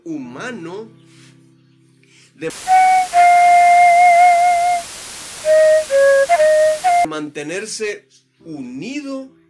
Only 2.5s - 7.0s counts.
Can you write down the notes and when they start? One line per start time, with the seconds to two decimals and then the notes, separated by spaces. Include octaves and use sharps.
2.68 F#5
3.14 F5
5.45 D#5
5.91 C#5
6.29 F5
6.38 D#5
6.84 F#5
6.89 F5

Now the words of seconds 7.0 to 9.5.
mantenerse unido